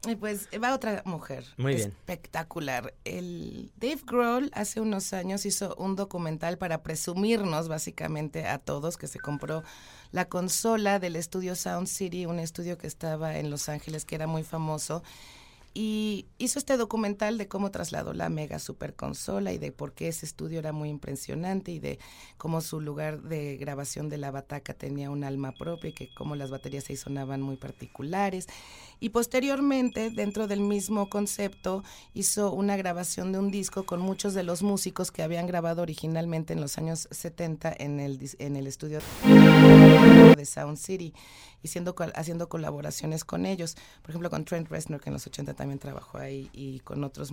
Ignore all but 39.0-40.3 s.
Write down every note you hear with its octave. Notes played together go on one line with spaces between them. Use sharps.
D#3 G#3 C4 A#4
A#4
E3 A3 C4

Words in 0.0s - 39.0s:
Y pues va otra mujer. Muy bien. Espectacular. El Dave Grohl hace unos años hizo un documental para presumirnos básicamente a todos que se compró la consola del estudio Sound City, un estudio que estaba en Los Ángeles que era muy famoso. Y hizo este documental de cómo trasladó la mega super consola y de por qué ese estudio era muy impresionante y de cómo su lugar de grabación de la bataca tenía un alma propia y que cómo las baterías ahí sonaban muy particulares. Y posteriormente, dentro del mismo concepto, hizo una grabación de un disco con muchos de los músicos que habían grabado originalmente en los años 70 en el, en el estudio